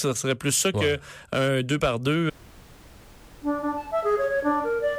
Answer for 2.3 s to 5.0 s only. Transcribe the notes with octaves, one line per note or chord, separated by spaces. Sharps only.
D4
D4
A5
E5
G#4
C#5
C#5
D4
A#4
D5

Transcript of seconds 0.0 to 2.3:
ça serait plus ça Ouais. que un deux par deux.